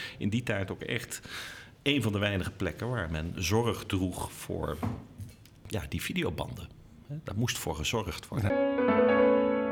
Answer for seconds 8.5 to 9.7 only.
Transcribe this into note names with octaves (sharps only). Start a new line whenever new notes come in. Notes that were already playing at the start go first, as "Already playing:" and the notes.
Already playing: B3 C#4 C#5
B3 B4
A3 A4
B3 B4
C#4 C#5
B3 B4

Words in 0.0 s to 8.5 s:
in die tijd ook echt een van de weinige plekken waar men zorg droeg voor ja, die videobanden. Daar moest voor gezorgd worden.